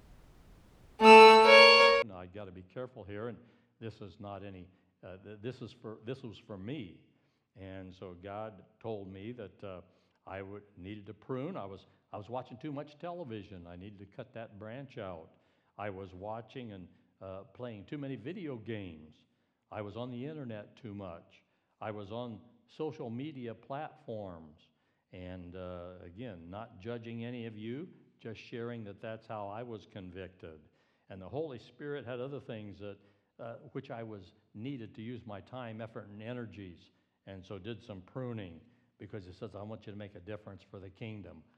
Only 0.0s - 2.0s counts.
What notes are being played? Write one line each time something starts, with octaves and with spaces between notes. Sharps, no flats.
A3 E6
A#4 C#5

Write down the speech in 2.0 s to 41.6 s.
Now I've got to be careful here, and this is not any. Uh, this is for this was for me, and so God told me that uh, I would, needed to prune. I was, I was watching too much television. I needed to cut that branch out. I was watching and uh, playing too many video games. I was on the internet too much. I was on social media platforms. And uh, again, not judging any of you, just sharing that that's how I was convicted. And the Holy Spirit had other things that, uh, which I was needed to use my time, effort, and energies, and so did some pruning because He says, I want you to make a difference for the kingdom.